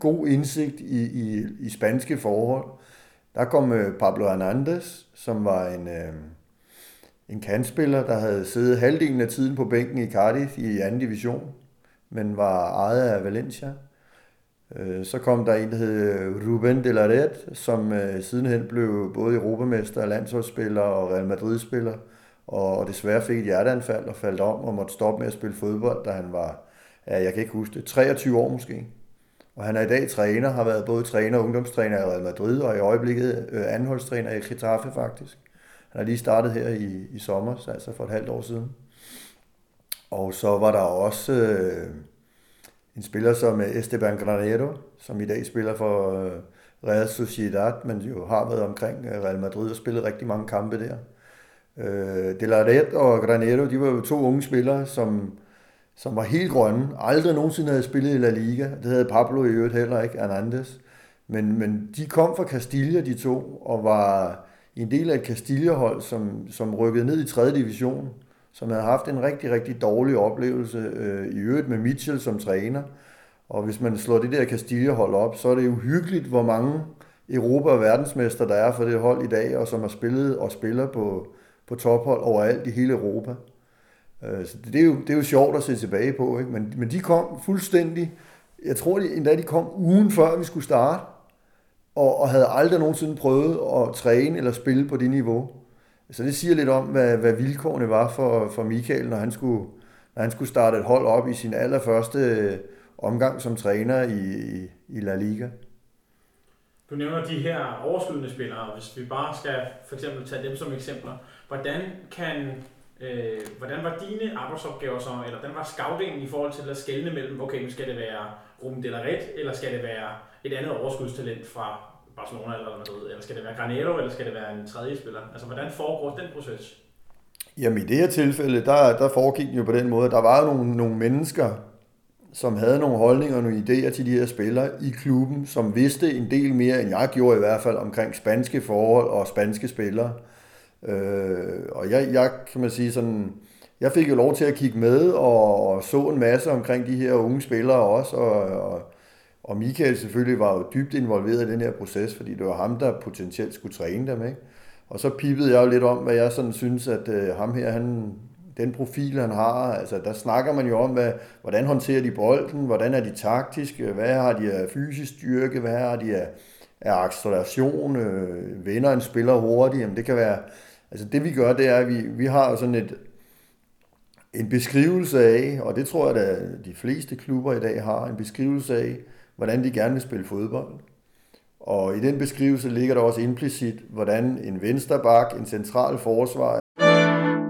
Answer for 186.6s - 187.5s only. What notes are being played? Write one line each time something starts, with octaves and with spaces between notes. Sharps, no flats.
E3 A3 D4 D5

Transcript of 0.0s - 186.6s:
god indsigt i, i, i spanske forhold. Der kom øh, Pablo Hernandez, som var en, øh, en kantspiller, der havde siddet halvdelen af tiden på bænken i Cardiff i anden division, men var ejet af Valencia. Øh, så kom der en, der hed øh, Ruben de la Red, som øh, sidenhen blev både europamester, landsholdsspiller og Real Madrid-spiller, og desværre fik et hjerteanfald og faldt om og måtte stoppe med at spille fodbold, da han var, jeg kan ikke huske det, 23 år måske. Og han er i dag træner, har været både træner og ungdomstræner i Real Madrid, og i øjeblikket øh, anholdstræner i Getafe faktisk. Han har lige startet her i, i sommer, altså for et halvt år siden. Og så var der også øh, en spiller som øh, Esteban Granero, som i dag spiller for øh, Real Sociedad, men jo har været omkring øh, Real Madrid og spillet rigtig mange kampe der. Øh, De La Red og Granero, de var jo to unge spillere, som, som var helt grønne. Aldrig nogensinde havde spillet i La Liga. Det havde Pablo i øvrigt heller ikke, Hernandez. Men, men de kom fra Castilla, de to, og var en del af et Castilla-hold, som, som rykkede ned i 3. division, som havde haft en rigtig, rigtig dårlig oplevelse, øh, i øvrigt med Mitchell som træner. Og hvis man slår det der Castilla-hold op, så er det uhyggeligt, hvor mange Europa- og verdensmester der er for det hold i dag, og som har spillet og spiller på, på tophold overalt i hele Europa. Øh, så det er, jo, det er jo sjovt at se tilbage på, ikke? Men, men de kom fuldstændig, jeg tror endda de kom ugen før vi skulle starte, og, og havde aldrig nogensinde prøvet at træne eller spille på det niveau. Så det siger lidt om, hvad, hvad vilkårene var for, for Michael, når han, skulle, når han skulle starte et hold op i sin allerførste øh, omgang som træner i, i, i La Liga. Du nævner de her overskydende spillere, hvis vi bare skal for eksempel tage dem som eksempler. Hvordan kan Øh, hvordan var dine arbejdsopgaver så, eller hvordan var scouting i forhold til at skelne mellem, okay, skal det være Ruben Delaret, eller skal det være et andet overskudstalent fra Barcelona eller Madrid, eller skal det være Granero, eller skal det være en tredje spiller? Altså, hvordan foregår den proces? Jamen i det her tilfælde, der, der foregik det jo på den måde, der var jo nogle, nogle mennesker, som havde nogle holdninger og nogle idéer til de her spillere i klubben, som vidste en del mere, end jeg gjorde i hvert fald, omkring spanske forhold og spanske spillere. Øh, Øh, og jeg, jeg, kan man sige sådan, jeg fik jo lov til at kigge med og, og så en masse omkring de her unge spillere også, og, og, og Michael selvfølgelig var jo dybt involveret i den her proces, fordi det var ham, der potentielt skulle træne dem, ikke? Og så pippede jeg jo lidt om, hvad jeg sådan synes, at øh, ham her, han, den profil, han har, altså der snakker man jo om, hvad, hvordan håndterer de bolden, hvordan er de taktiske, øh, hvad har de af fysisk styrke, hvad har de af, af acceleration, øh, vender en spiller hurtigt, jamen det kan være, altså det vi gør, det er, at vi, vi har jo sådan et, en beskrivelse af, og det tror jeg, at de fleste klubber i dag har, en beskrivelse af, hvordan de gerne vil spille fodbold. Og i den beskrivelse ligger der også implicit, hvordan en venstre bak, en central forsvar,